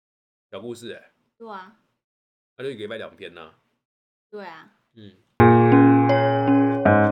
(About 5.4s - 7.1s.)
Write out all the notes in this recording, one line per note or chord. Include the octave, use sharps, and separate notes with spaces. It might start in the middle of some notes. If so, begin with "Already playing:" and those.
Already playing: A#2 G#4
C#4
C#5
C#4
G#2 C#4